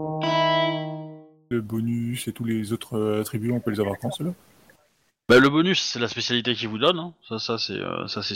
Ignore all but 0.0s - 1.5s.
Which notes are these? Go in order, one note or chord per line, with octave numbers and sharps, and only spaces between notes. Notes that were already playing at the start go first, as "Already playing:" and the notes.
Already playing: D#3
E4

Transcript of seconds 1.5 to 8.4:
le bonus et tous les autres euh, attributs, on peut les avoir quand, ceux-là? Bah, le bonus, c'est la spécialité qu'il vous donne, hein. ça, ça c'est, euh, ça c'est